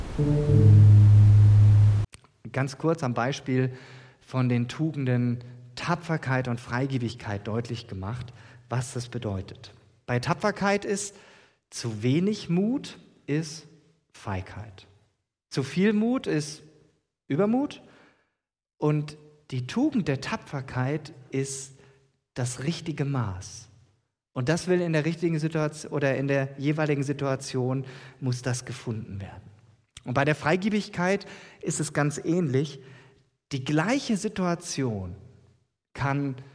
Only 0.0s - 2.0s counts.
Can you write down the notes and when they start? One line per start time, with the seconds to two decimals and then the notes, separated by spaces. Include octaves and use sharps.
0.19 D3
0.48 G#2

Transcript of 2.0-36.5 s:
Ganz kurz am Beispiel von den Tugenden Tapferkeit und Freigebigkeit deutlich gemacht, was das bedeutet. Bei Tapferkeit ist zu wenig Mut ist Feigheit. Zu viel Mut ist Übermut und die Tugend der Tapferkeit ist das richtige Maß. Und das will in der richtigen Situation oder in der jeweiligen Situation muss das gefunden werden. Und bei der Freigebigkeit ist es ganz ähnlich. Die gleiche Situation kann